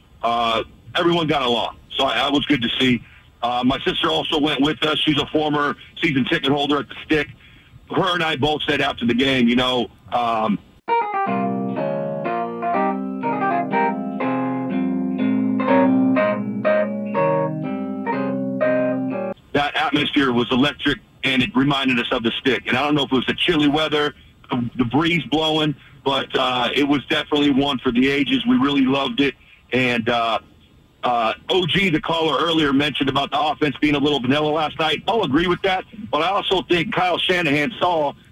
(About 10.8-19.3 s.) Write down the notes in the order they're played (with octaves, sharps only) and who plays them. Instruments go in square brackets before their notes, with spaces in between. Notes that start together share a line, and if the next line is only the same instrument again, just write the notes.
[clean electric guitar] A#4
G#4
G4
C2 A#2 G3 A#3 F4
D#2 C#3 F3 G#3 C#4 D#4
A#2 F3 A#3 F4
F4
G2 G3 C4 D#4 G4
C3 D#3 G3 A#4
G#4
G4
F4 G#4
G2 F3 G#3 C4 G4 A#4
C3 F3 C4 G#4 C5
G2 F3 C4
A#2 G#3 C4
C5
C2 A#2 G3 C4 A#4 C#5
C2 A#2 G#3 C5 D#5
A#2 G#3 C#4 C5 D#5
C2 C3 D#3 A#4 C#5
G#2 G3 C4
A#4
F2 C3 G3 C#4 G#4 C5
F2 C3 G3 C4 C5 D#5
A#2 G3 C#4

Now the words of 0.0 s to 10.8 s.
uh, everyone got along. So I, I was good to see. Uh, my sister also went with us. She's a former season ticket holder at the Stick. Her and I both said after the game, you know, um,